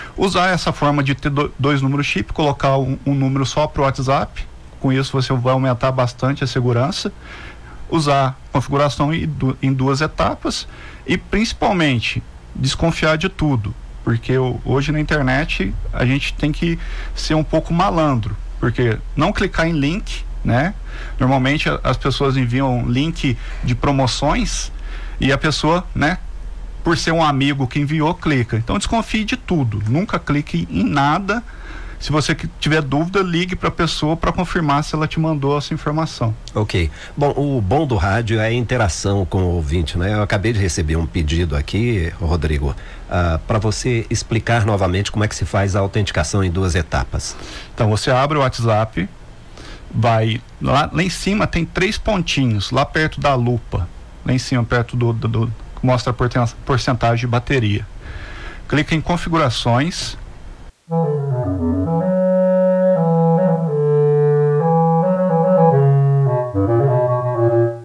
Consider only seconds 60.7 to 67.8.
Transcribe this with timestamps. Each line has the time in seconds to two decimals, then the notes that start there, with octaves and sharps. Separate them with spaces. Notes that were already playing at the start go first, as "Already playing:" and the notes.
60.90 E3
61.04 D3
61.17 C#3
61.31 B2
61.45 F#2
61.58 E2
61.72 F#2
61.86 E3
62.00 F#3
62.96 E3
63.38 F#3
63.48 E3
63.58 E3
63.68 D3
64.61 E3
65.02 F#3
65.16 F#3
65.30 E3
65.43 F#3
65.57 E3
65.71 C#3
66.26 B2
66.53 G2
66.67 A#2
66.80 C#3
66.88 B2
67.08 B2
67.22 B2
67.36 A#2
67.49 A#2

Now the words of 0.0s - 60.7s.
usar essa forma de ter dois números chip, colocar um, um número só para o WhatsApp, com isso você vai aumentar bastante a segurança. Usar configuração em duas etapas e principalmente desconfiar de tudo porque hoje na internet a gente tem que ser um pouco malandro, porque não clicar em link, né? Normalmente as pessoas enviam link de promoções e a pessoa, né, por ser um amigo que enviou, clica. Então desconfie de tudo, nunca clique em nada se você tiver dúvida, ligue para a pessoa para confirmar se ela te mandou essa informação. Ok. Bom, o bom do rádio é a interação com o ouvinte, né? Eu acabei de receber um pedido aqui, Rodrigo, uh, ah, para você explicar novamente como é que se faz a autenticação em duas etapas. Então, você abre o WhatsApp, vai lá, lá em cima tem três pontinhos, lá perto da lupa, lá em cima, perto do, do, do mostra a porcentagem de bateria. Clica em configurações